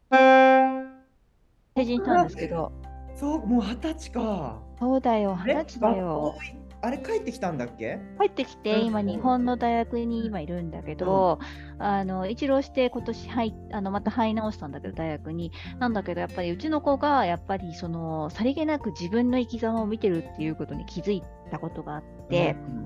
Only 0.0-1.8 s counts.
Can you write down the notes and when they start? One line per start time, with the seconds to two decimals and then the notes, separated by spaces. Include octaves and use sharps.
0.12 C4